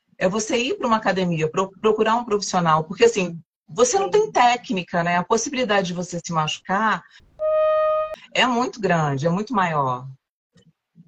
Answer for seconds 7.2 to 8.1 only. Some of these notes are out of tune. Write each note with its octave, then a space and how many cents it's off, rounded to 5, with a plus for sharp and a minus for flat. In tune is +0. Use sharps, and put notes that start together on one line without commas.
D#5 -5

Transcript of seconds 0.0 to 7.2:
é você ir para uma academia, procurar um profissional, porque assim, você não tem técnica, né? A possibilidade de você se machucar